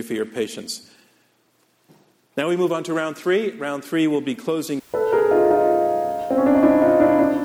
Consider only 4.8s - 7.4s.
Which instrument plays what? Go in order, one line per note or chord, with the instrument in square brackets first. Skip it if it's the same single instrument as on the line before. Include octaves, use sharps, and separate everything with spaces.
[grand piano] A4 B4
G#4 A#4
D#4 F4
D#4 F4
C4
C#4
D4
D#4
D4 E4
D#4 F4
D4 E4
D4 E4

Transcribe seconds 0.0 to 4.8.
you for your patience. Now we move on to round three. Round three will be closing